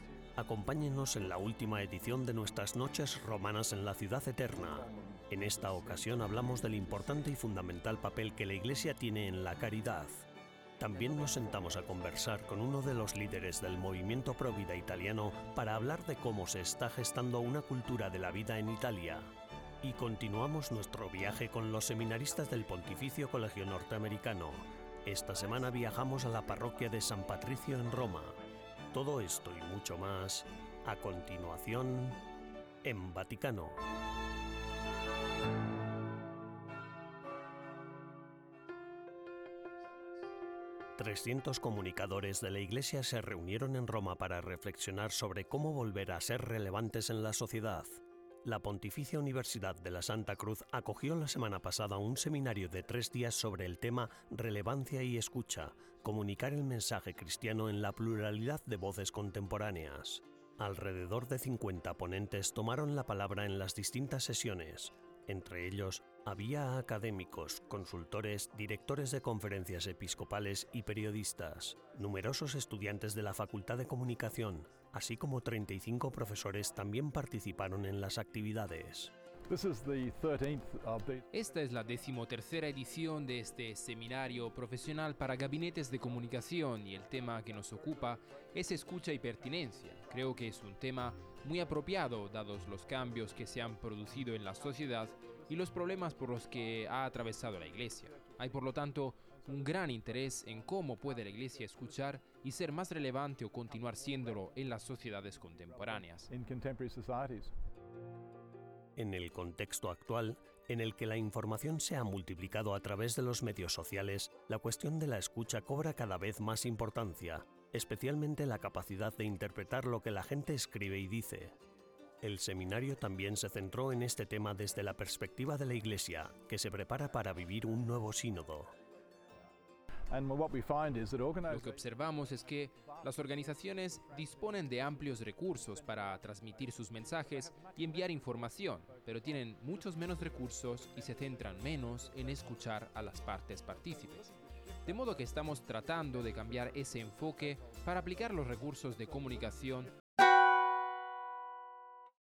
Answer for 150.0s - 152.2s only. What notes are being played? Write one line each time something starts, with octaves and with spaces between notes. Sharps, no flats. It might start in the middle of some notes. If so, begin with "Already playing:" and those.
F#4 B4 G5